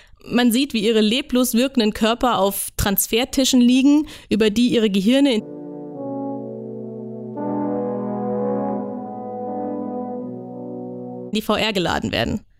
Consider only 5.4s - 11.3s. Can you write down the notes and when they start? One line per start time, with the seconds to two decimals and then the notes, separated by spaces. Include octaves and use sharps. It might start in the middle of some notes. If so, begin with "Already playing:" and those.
Already playing: D3 F3 B3
5.94 B2 A3 C#4
7.35 B2 G#3 B3 D4
8.41 C#4
8.77 A2 G#3 B3
9.47 D4
10.18 B2 F#3 B3
10.52 D4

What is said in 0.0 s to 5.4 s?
Man sieht, wie ihre leblos wirkenden Körper auf Transfertischen liegen, über die ihre Gehirne in